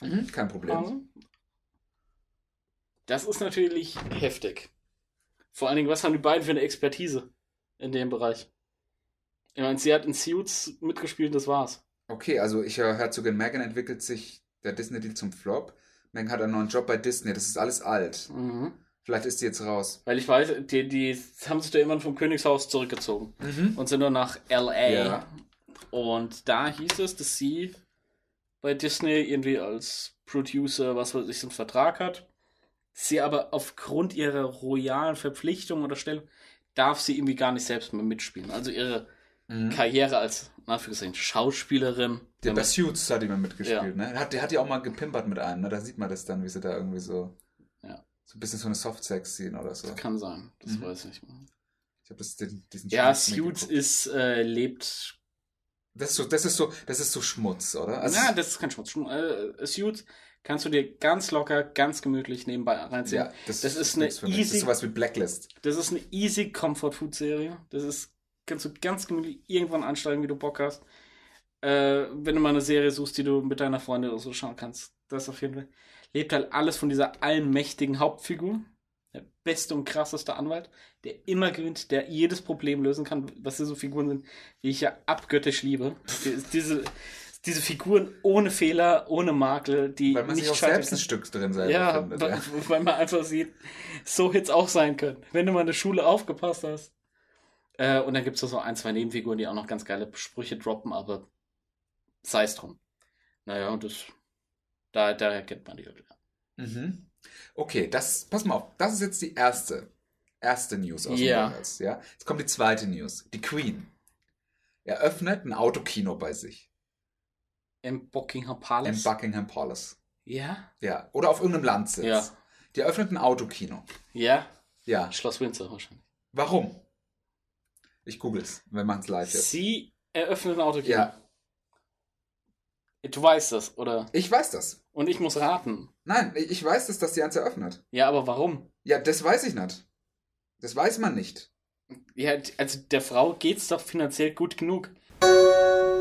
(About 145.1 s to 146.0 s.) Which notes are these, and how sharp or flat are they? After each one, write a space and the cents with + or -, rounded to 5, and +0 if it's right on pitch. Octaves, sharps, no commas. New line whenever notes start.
F#4 +0 C#5 +15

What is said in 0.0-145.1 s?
mhm, kein Problem. Also? Das ist natürlich heftig. Vor allen Dingen, was haben die beiden für eine Expertise in dem Bereich? Ich meine, sie hat in Suits mitgespielt, das war's. Okay, also ich höre Herzogin Meghan entwickelt sich der Disney-Deal zum Flop. Meghan hat einen neuen Job bei Disney. Das ist alles alt. Vielleicht ist sie jetzt raus. Weil ich weiß, die, die haben sich da immer vom Königshaus zurückgezogen Mhm. und sind nur nach L.A. Ja. Und da hieß es, dass sie bei Disney irgendwie als Producer, was weiß ich, so einen Vertrag hat. Sie aber aufgrund ihrer royalen Verpflichtung oder Stellung darf sie irgendwie gar nicht selbst mehr mitspielen. Also ihre Mhm. Karriere als, in Anführungszeichen, Schauspielerin. Der bei Suits hat immer mitgespielt, Ja. ne? Hat, der hat ja auch mal gepimpert mit einem, ne? Da sieht man das dann, wie sie da irgendwie so. Ja. So ein bisschen so eine Soft-Sex-Szene oder so. Das kann sein, das Mhm. weiß ich nicht mehr. Ich habe das den, diesen Ja, Suits ist, äh, lebt Das ist so, das ist so, das ist so Schmutz, oder? Also, Na, das ist kein Schmutz. Schmu- Äh, Suits kannst du dir ganz locker, ganz gemütlich nebenbei reinziehen. ja, das, das ist eine nichts für mich. Das easy- ist sowas wie Blacklist. Das ist eine easy Comfort Food Serie. Das ist, kannst du ganz gemütlich irgendwann ansteigen, wie du Bock hast. Äh, wenn du mal eine Serie suchst, die du mit deiner Freundin oder so schauen kannst. Das auf jeden Fall. Lebt halt alles von dieser allmächtigen Hauptfigur. Der beste und krasseste Anwalt, der immer gewinnt, der jedes Problem lösen kann, was hier so Figuren sind, die ich ja abgöttisch liebe. Die- Diese, diese Figuren ohne Fehler, ohne Makel, die Weil man nicht sich auch selbst ein können. Stück drin selber Ja, findet. weil, Ja. weil man einfach sieht, so hätte es auch sein können, wenn du mal in der Schule aufgepasst hast. Äh, und dann gibt es so ein, zwei Nebenfiguren, die auch noch ganz geile Sprüche droppen, aber sei es drum. Naja, und das, da, daher kennt man die ja. Mhm. Okay, das, pass mal auf, das ist jetzt die erste, erste News aus Ja. dem Wales, ja. Jetzt kommt die zweite News. Die Queen eröffnet ein Autokino bei sich Im Buckingham im Palace. Buckingham Palace. ja, Ja, oder auf irgendeinem Landsitz. Ja. Die eröffnet ein Autokino. ja, Ja. Schloss Windsor wahrscheinlich. Warum? Ich google's. Wir machen's live jetzt. Sie eröffnet ein Autokino. Ja, Du weißt das, oder? ich weiß das. Und ich muss raten. Nein, ich weiß das, dass die eins eröffnet. Ja, aber warum? Ja, das weiß ich nicht. Das weiß man nicht. Ja, also der Frau geht's doch finanziell gut genug.